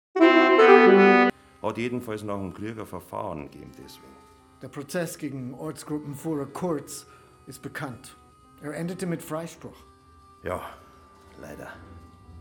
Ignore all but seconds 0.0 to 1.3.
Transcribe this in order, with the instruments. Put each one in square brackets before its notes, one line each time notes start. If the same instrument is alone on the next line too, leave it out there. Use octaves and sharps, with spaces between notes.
[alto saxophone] F#4
[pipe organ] C4 [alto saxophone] E4
[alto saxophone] E4
F#4
[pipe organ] B3 [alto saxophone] A4
[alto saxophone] G4
F#4
G3
[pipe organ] B3